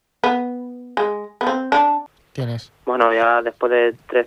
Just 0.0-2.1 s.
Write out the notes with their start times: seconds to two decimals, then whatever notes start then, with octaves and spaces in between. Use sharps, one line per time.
0.24 B3
0.97 G#3
1.41 B3
1.47 C4
1.72 D4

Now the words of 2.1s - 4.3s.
tienes? Bueno, ya después de tres